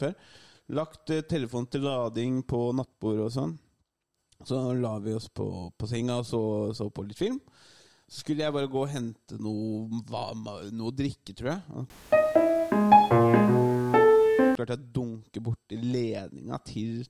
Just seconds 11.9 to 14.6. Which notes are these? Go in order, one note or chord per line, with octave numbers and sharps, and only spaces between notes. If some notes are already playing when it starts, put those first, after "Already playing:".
D#5
E4
G#3
G#5
A#2
G#3
B2
A4
C4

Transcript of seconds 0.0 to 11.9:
før. Lagt telefon telefonen til lading på nattbordet og sånn. Så la vi oss på, på senga og så, så på litt film. Så skulle jeg bare gå og hente noe, noe å drikke, tror jeg. Og